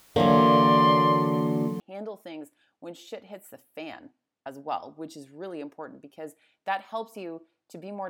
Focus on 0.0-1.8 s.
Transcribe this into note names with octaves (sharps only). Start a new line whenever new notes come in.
D3 E3 F#3 A#3 D5 C6